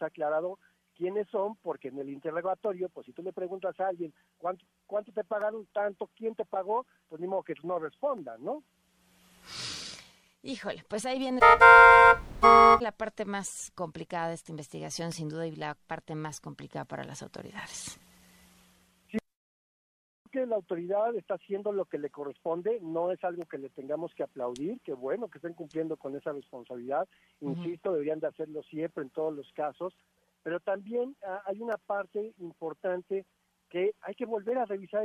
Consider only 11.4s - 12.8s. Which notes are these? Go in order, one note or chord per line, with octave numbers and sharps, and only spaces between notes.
A4 A#4 D#5 F5
A#4 C5 F5
A#3 G#4 C#6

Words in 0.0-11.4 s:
ha aclarado quiénes son, porque en el interrogatorio, pues si tú le preguntas a alguien cuánto, cuánto te pagaron tanto, quién te pagó, pues ni modo que no respondan, ¿no? Híjole, pues ahí viene